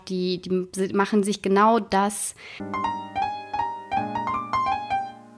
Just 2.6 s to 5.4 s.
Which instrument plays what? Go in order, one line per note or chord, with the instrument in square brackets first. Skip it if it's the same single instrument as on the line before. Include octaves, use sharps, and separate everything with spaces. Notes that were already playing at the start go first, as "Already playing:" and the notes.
Already playing: [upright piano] G#2 G3 D4
C6
A#5
G5
G#5
G#5
A#5
G5
A#2 G#3 D4 G#5
A#5
C6
D6
C6
G5
G#5
G5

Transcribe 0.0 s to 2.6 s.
Die, die machen sich genau das